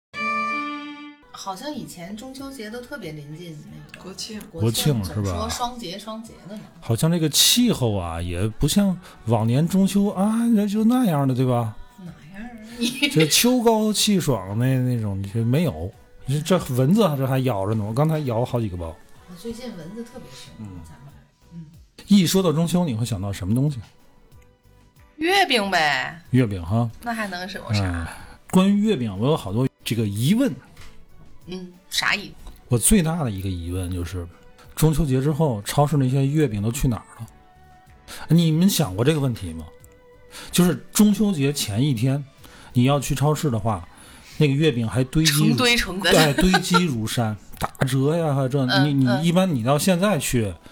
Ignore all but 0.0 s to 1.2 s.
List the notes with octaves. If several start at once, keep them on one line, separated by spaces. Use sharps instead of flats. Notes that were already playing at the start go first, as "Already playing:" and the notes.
A3 D5
D4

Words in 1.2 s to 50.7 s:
好像以前中秋节都特别临近那个国庆国庆是吧说双节双节的嘛。好像这个气候啊，也不像往年中秋啊，那就那样的，对吧？哪样啊？你这秋高气爽那那种就没有。这这蚊子这还咬着呢，我刚才咬好几个包。最近蚊子特别凶，嗯咱们一说到中秋，你会想到什么东西？月饼呗，月饼哈。那还能是有啥？哎，关于月饼，我有好多这个疑问。嗯，啥疑问？我最大的一个疑问就是，中秋节之后，超市那些月饼都去哪儿了？你们想过这个问题吗？就是中秋节前一天，你要去超市的话，那个月饼还堆积成堆成堆，对，堆积如山，打折呀，还这嗯你你嗯一般你到现在去，